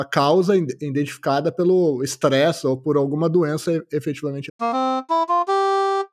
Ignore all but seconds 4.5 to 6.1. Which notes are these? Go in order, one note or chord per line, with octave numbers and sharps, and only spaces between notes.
A#3
C4
E4
F4
G4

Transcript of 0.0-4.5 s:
causa identificada pelo estresse ou por alguma doença efetivamente